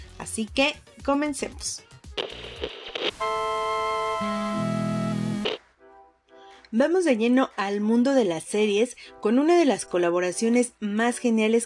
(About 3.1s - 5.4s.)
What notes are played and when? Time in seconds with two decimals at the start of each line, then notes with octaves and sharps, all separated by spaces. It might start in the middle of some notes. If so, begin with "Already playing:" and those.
3.20 A4 E5 C6
4.22 G#3
4.54 B2 E3